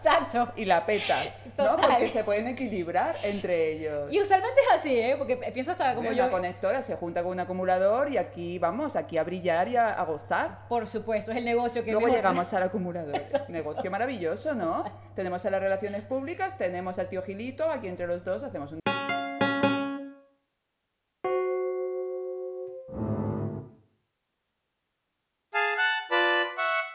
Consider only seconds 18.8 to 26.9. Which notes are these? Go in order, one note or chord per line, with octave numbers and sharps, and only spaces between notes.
C#4
F5
C#4
C#4
F#4 C5
G#1 D2 A2
G#4 F5 G#5 A5
F#5 A5 F#6
F4 B4 D5 A5 B5
E5 F#5 C#6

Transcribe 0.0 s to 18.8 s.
Exacto. Y la petas. ¿no? Porque se pueden equilibrar entre ellos. Y usualmente es así, ¿eh? Porque pienso hasta como yo. Una conectora se junta con un acumulador y aquí vamos, aquí a brillar y a, gozar. Por supuesto, es el negocio que Luego llegamos al acumulador Negocio maravilloso, ¿no? tenemos a las relaciones públicas, tenemos al tío Gilito, aquí entre los dos hacemos un